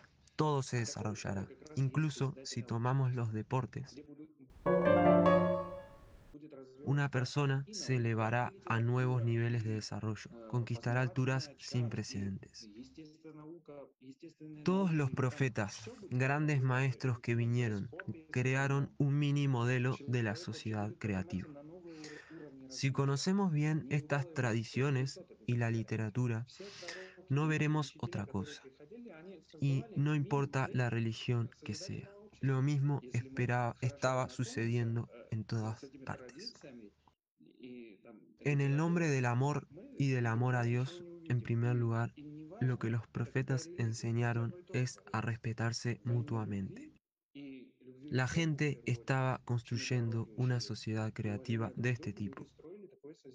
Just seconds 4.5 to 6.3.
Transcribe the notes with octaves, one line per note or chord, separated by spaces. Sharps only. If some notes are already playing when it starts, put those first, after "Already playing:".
F3 B4 C#5
C#5
G2 C5 D5
F5
F3 D5 E5
C#5 D#5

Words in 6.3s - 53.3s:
una persona se elevará a nuevos niveles de desarrollo, conquistará alturas sin precedentes. Todos los profetas, grandes maestros que vinieron, crearon un mini modelo de la sociedad creativa. Si conocemos bien estas tradiciones y la literatura, no veremos otra cosa. Y no importa la religión que sea. Lo mismo esperaba, estaba sucediendo en todas partes. En el nombre del amor y del amor a Dios, en primer lugar, lo que los profetas enseñaron es a respetarse mutuamente. La gente estaba construyendo una sociedad creativa de este tipo.